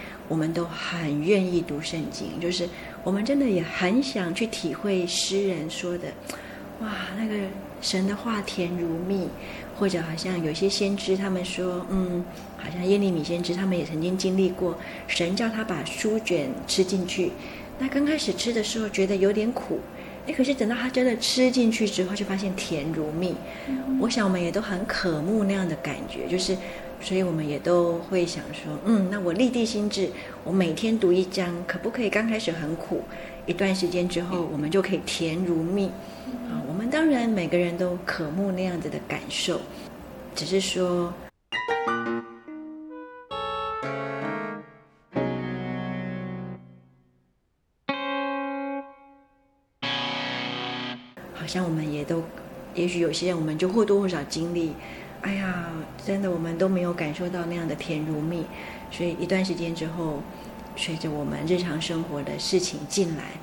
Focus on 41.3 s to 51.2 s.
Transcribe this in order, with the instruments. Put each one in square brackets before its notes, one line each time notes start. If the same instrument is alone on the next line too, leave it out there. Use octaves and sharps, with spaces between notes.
[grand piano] B5 A#6 B6 F7
A#4 G5 A#6
A#2 D6 F#6
A#2
[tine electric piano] D#4
[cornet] B4
[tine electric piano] A#1 D#2 G#5 [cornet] A4 [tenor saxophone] C#5
[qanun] C#3 G4 D6 [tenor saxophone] A3 [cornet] C#4 [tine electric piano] C5
[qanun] D#3 G5 [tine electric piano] G#3 [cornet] A#3
[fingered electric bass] C2 C3 [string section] F#3 [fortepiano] G#3 C#4 D#4 [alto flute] B3
[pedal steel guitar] C#4 C5
[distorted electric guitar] B2 C#4